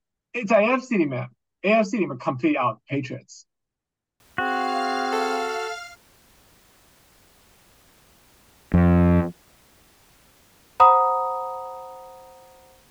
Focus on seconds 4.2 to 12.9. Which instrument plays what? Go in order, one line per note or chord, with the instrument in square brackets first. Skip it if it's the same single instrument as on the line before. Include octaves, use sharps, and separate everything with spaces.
[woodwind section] C4 G#4 [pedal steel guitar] F#4 [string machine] F5 F6
[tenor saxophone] A4
[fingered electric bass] F2
[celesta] C5 F#5 A#5 B5 D#6